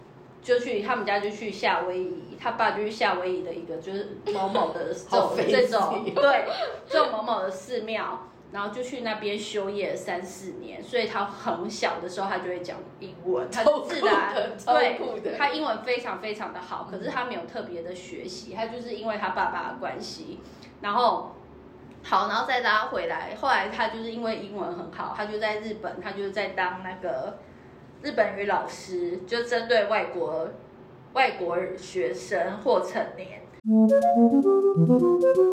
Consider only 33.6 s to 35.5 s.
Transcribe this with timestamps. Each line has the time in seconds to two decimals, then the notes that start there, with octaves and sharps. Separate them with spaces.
33.66 A3
33.90 C#5
34.03 F5
34.15 A#3
34.31 C#4
34.44 G4
34.63 G4
34.76 E3
34.88 B3
35.00 F4
35.22 C5
35.36 F#4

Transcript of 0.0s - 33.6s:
就去他们家就去夏威夷，他爸就去夏威夷的一个就是某某的 这种这种对这种某某的寺庙，然后就去那边修业三四年，所以他很小的时候他就会讲英文，他自然对他英文非常非常的好，可是他没有特别的学习，他就是因为他爸爸的关系，然后。好，然后再拉回来。后来他就是因为英文很好，他就在日本，他就在当那个日本语老师，就针对外国外国学生或成年。